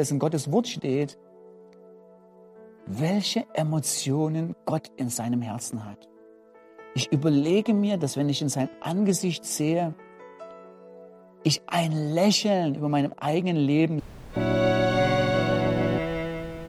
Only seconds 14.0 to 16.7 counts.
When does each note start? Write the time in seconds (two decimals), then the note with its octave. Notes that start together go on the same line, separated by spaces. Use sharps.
14.36 A#2 F#3 D4 E4 C#5 F#5
14.95 C#3
15.33 E3